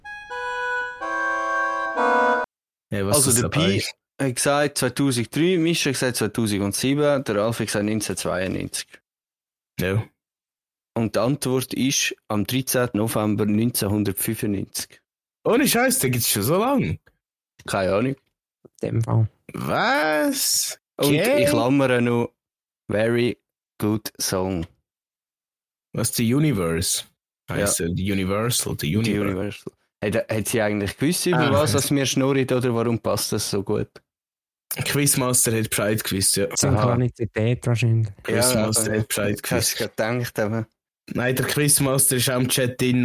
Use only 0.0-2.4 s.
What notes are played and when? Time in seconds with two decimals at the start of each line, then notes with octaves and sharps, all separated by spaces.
0.05 G#5
0.30 B4 G#5 F#6
1.01 E4 C5 C#5 G5
1.96 A#3 B3 C#4 D#4 B4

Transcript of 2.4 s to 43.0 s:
Hey, was Also der Pi hat gesagt 2003, Mischa hat gesagt 2007, der Alf hat gesagt 1992. Ja. Und die Antwort ist am 13. November 1995. Ohne Scheiß, den gibt's schon so lange. Keine Ahnung. In dem Fall. Was? Und Okay. ich klammere noch Very Good Song. Was die Universe? Heißt ja. die Universal, die Die Universe. Universal. Hat, hat sie eigentlich gewusst, über Ah, was, was mir schnurrt oder warum passt das so gut? Quizmaster hat Bescheid gewusst, ja. Synchronizität wahrscheinlich. Quizmaster aber- hat Bescheid Ich hab's gewusst. gerade gedacht, aber Nein, der Quizmaster ist auch im Chat drin